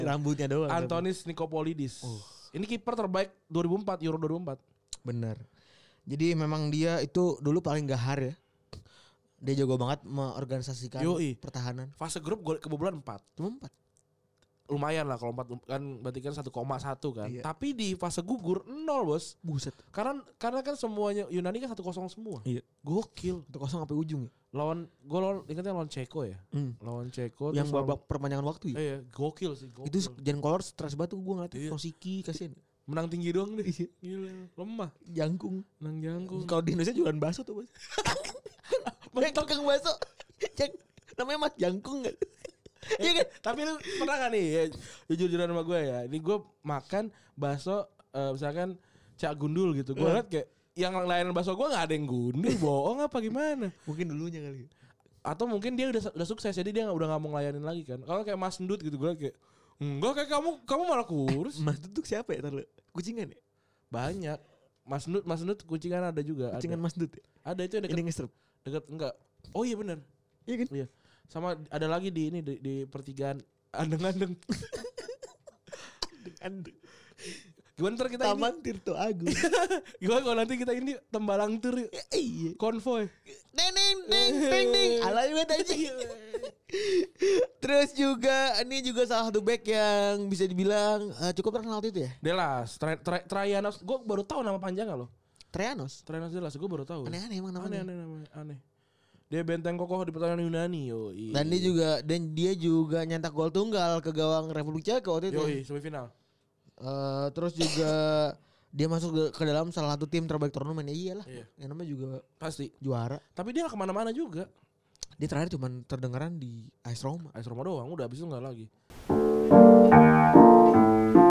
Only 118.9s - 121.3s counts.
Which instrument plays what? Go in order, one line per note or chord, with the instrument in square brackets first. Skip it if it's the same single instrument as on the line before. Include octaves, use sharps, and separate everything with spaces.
[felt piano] D2
D3 G3 A#3 D4
D#2
D3 F3 A#3 D#4
A2
F3